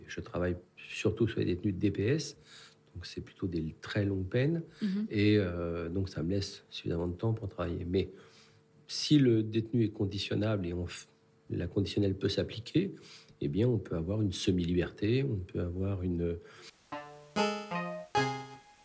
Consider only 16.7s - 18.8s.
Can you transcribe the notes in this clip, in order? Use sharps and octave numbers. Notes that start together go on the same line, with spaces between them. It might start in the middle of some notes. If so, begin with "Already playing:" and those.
D3
G#3 G#4 A4
F3 D#5
C3 G#4 G#5 C7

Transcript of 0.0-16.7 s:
je travaille surtout sur les détenus de DPS, donc c'est plutôt des très longues peines. Mhm. Et donc ça me laisse suffisamment de temps pour travailler. Mais si le détenu est conditionnable et on, la conditionnelle peut s'appliquer, eh bien, on peut avoir une semi-liberté, on peut avoir une